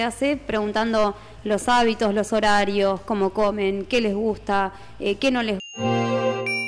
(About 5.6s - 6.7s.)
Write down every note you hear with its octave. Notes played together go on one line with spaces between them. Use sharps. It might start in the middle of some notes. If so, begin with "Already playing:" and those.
Already playing: F7
A#2 A#3 G4 C5
D7